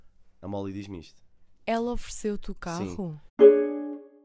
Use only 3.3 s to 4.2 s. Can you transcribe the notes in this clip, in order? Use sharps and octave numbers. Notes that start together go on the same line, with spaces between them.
D4 G#4 C#5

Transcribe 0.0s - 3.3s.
A Molly diz-me isto. Ela ofereceu-te o carro?